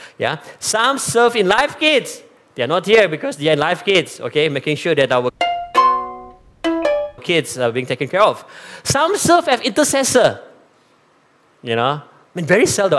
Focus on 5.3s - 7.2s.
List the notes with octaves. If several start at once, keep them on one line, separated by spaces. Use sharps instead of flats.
F5
B3 F#4 C#5 C6
E4
D5 G#5